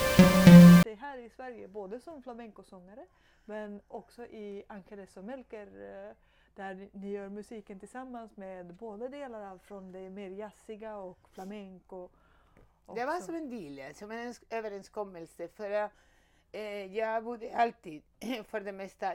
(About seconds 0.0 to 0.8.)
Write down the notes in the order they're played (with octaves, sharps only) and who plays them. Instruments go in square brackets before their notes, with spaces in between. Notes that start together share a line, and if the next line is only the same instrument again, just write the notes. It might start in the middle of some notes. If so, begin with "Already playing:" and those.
Already playing: [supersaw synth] C5 D5
[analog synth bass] F#3
F3